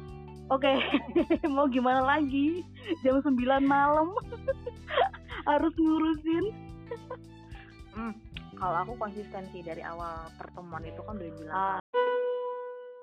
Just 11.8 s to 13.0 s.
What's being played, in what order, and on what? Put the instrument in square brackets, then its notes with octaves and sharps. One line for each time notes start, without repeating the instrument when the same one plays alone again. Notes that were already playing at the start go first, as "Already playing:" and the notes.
[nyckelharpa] B4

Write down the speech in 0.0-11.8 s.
Oke, okay. mau gimana lagi? Jam 9 malam harus ngurusin. hmm, kalau aku konsistensi dari awal pertemuan itu kan udah bilang ah.